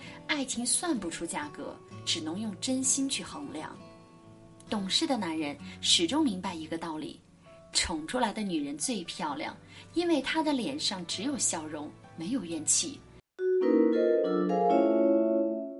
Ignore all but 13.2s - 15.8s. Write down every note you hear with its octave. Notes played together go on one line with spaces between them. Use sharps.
F#4
A#3 C#4 D#4 E4 A#4 B4
F4 A4 A#4 C5 D#5
F#3 D4 F4 A4 D6 E6
G#4 A#4 C5 F5 G#5
A3 C#4 E4 F4 C#5 E5